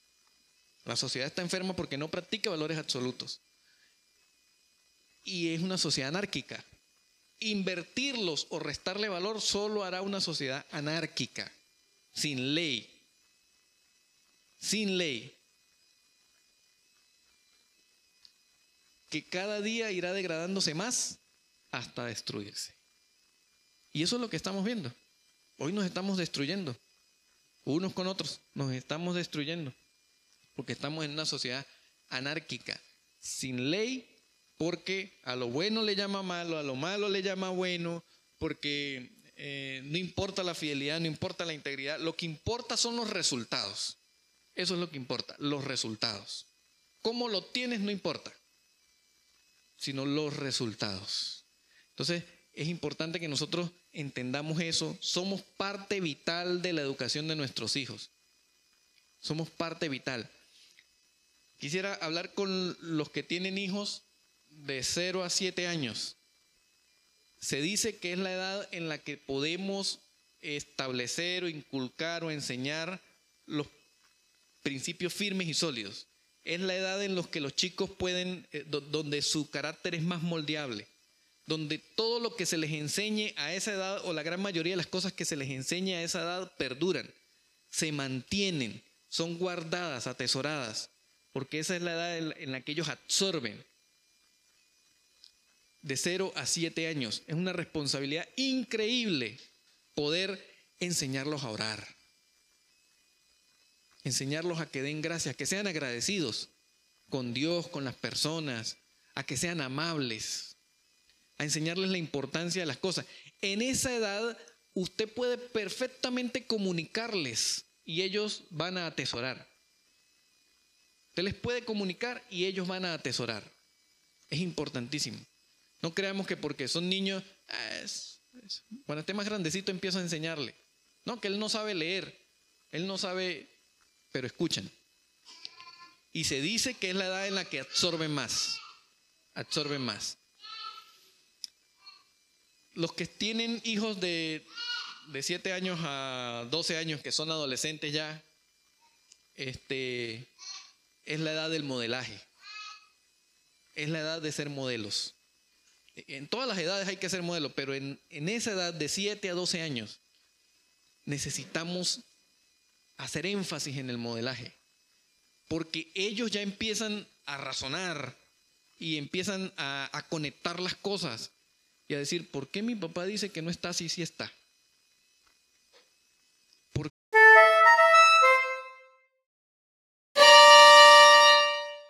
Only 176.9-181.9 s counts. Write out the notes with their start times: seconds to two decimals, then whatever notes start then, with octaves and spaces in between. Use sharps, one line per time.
177.14 A4
177.36 E5
177.66 A#5
177.78 E5
177.94 E6
178.23 C5
180.17 D5 A#5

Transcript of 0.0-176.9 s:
La sociedad está enferma porque no practica valores absolutos. Y es una sociedad anárquica. Invertirlos o restarle valor solo hará una sociedad anárquica, sin ley. Sin ley. Que cada día irá degradándose más hasta destruirse. Y eso es lo que estamos viendo. Hoy nos estamos destruyendo, unos con otros, nos estamos destruyendo, porque estamos en una sociedad anárquica, sin ley, porque a lo bueno le llama malo, a lo malo le llama bueno, porque eh, no importa la fidelidad, no importa la integridad, lo que importa son los resultados. Eso es lo que importa, los resultados. Cómo lo tienes no importa, sino los resultados. Entonces, es importante que nosotros entendamos eso. Somos parte vital de la educación de nuestros hijos. Somos parte vital. Quisiera hablar con los que tienen hijos de 0 a 7 años. Se dice que es la edad en la que podemos establecer o inculcar o enseñar los principios firmes y sólidos. Es la edad en la que los chicos pueden, eh, donde su carácter es más moldeable donde todo lo que se les enseñe a esa edad, o la gran mayoría de las cosas que se les enseña a esa edad, perduran, se mantienen, son guardadas, atesoradas, porque esa es la edad en la que ellos absorben. De 0 a 7 años. Es una responsabilidad increíble poder enseñarlos a orar. Enseñarlos a que den gracias, que sean agradecidos con Dios, con las personas, a que sean amables, a enseñarles la importancia de las cosas. En esa edad usted puede perfectamente comunicarles y ellos van a atesorar. Usted les puede comunicar y ellos van a atesorar. Es importantísimo. No creamos que porque son niños, ah, cuando esté más grandecito empiezo a enseñarle. No, que él no sabe leer, él no sabe, pero escuchen. Y se dice que es la edad en la que absorben más, absorben más los que tienen hijos de, de 7 años a 12 años, que son adolescentes ya, este, es la edad del modelaje. Es la edad de ser modelos. En todas las edades hay que ser modelos, pero en, en esa edad de 7 a 12 años necesitamos hacer énfasis en el modelaje. Porque ellos ya empiezan a razonar y empiezan a, a conectar las cosas y a decir, ¿por qué mi papá dice que no está así si está? ¿Por